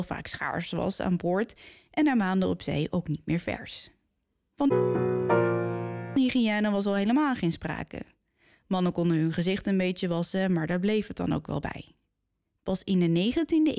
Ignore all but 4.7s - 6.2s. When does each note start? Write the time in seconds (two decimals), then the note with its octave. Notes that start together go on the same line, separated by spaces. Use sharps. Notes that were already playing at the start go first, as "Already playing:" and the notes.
Already playing: B2 F#3 G#4 B4
4.95 B2 F#3
5.29 A#2 F3 A#4 D5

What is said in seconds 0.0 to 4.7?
vaak schaars was aan boord en na maanden op zee ook niet meer vers. Van